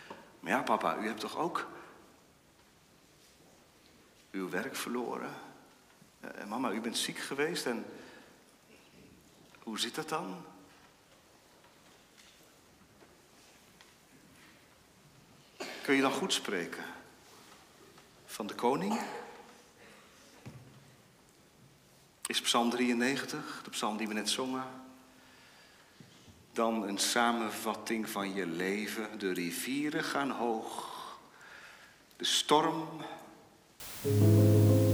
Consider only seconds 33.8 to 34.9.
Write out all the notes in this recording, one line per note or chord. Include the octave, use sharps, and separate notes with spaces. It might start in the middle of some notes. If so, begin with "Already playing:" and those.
G#2 C#3
E3
C4
C#3
C4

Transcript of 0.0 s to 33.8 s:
Maar ja, papa, u hebt toch ook uw werk verloren? Eh, mama, u bent ziek geweest en hoe zit dat dan? Kun je dan goed spreken? Van de koning? Is Psalm 93, de psalm die we net zongen, dan een samenvatting van je leven? De rivieren gaan hoog, de storm